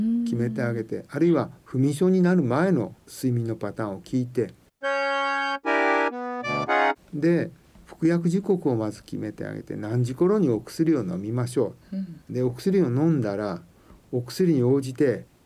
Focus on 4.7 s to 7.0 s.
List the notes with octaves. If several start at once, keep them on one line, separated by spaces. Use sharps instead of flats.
C#4 C#5 G6
D4 E4 G4 A#4 G#5
B3
D2 B2 D5 D6
C#4 D#4 F4 G#4 F#5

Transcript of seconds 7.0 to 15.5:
で服薬時刻をまず決めてあげて何時頃にお薬を飲みましょう。うん、でお薬を飲んだらお薬に応じて